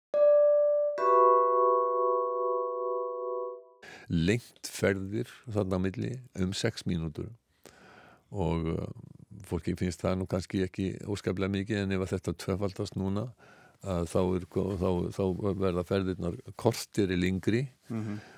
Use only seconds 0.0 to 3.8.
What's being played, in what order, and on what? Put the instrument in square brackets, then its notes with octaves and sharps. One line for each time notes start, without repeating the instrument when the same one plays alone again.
[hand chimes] D5
[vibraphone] F#4 G4 B4 E5 B5 C#6